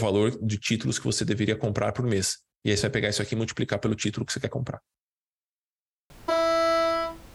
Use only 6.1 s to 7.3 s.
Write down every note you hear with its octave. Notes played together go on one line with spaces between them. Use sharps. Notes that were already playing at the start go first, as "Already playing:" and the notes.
E4